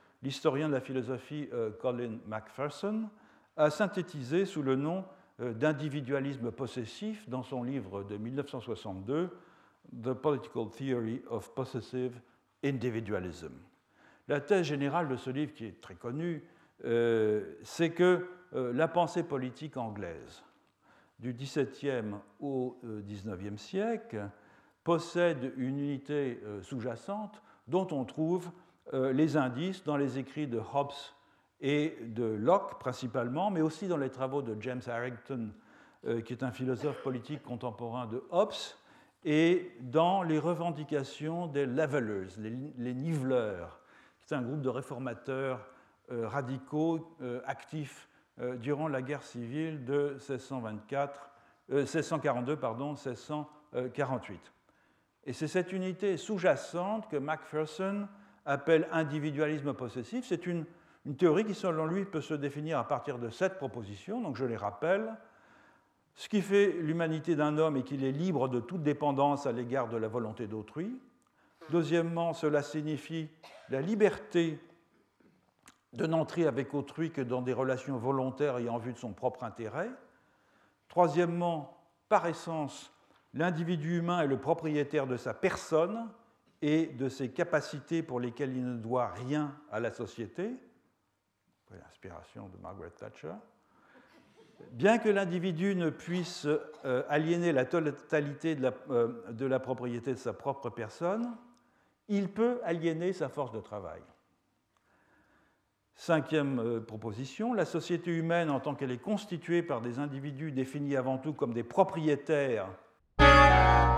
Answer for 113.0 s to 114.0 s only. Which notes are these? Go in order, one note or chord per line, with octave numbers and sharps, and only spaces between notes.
B1 C#4 D4 G#4
A#2 F#5